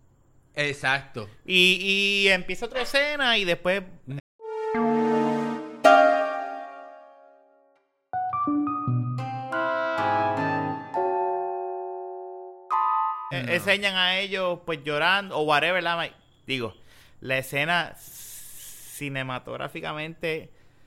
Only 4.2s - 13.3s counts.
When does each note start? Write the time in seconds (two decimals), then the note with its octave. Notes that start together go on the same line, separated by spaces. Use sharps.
4.42 A4 A#4
4.75 D3 A#3 D#4
5.84 C#4 G4 D#5 F5 G5
8.13 F#5
8.33 D6
8.47 D4
8.67 D#6
8.87 B2
9.18 C4 C5
9.52 E4 C6 F6 F#6
9.98 G#2 B2 G4 G#5
10.37 D#3 C#4 D#5 A5
10.94 F#4 C#5 F5 G5 A5
12.71 A5 B5 C6 D6 D#6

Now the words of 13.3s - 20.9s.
enseñan a ellos pues llorando o whatever. La, digo, la escena cinematográficamente